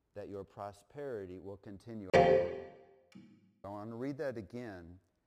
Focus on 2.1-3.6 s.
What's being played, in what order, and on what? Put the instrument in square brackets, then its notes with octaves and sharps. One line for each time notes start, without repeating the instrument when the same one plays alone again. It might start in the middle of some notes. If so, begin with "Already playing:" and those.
[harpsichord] F2 F3 G4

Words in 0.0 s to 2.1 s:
that your prosperity will continue.